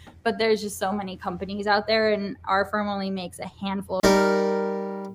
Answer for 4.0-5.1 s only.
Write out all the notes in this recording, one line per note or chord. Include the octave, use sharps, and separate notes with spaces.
G3 D#4 A#4